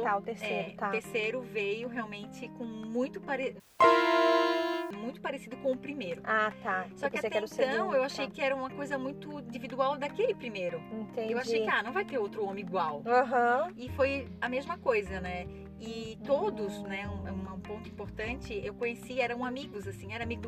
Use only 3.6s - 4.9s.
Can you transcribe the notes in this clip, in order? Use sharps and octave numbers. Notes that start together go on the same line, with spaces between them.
E4 F4 A#4 E5 C6